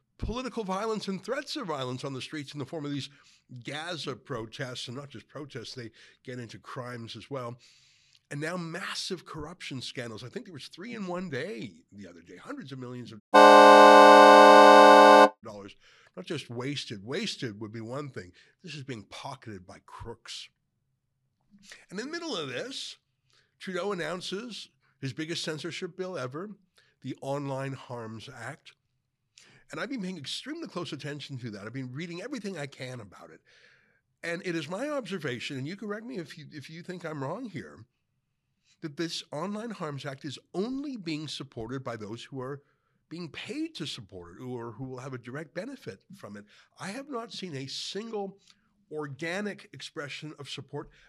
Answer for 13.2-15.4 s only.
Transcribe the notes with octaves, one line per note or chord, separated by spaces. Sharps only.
G#3 D4 C5 F#5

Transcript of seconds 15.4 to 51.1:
dollars, not just wasted. Wasted would be one thing. This is being pocketed by crooks. And in the middle of this, Trudeau announces his biggest censorship bill ever, the Online Harms Act. And I've been paying extremely close attention to that. I've been reading everything I can about it. And it is my observation, and you correct me if you, if you think I'm wrong here, that this Online Harms Act is only being supported by those who are being paid to support it or who will have a direct benefit from it. I have not seen a single organic expression of support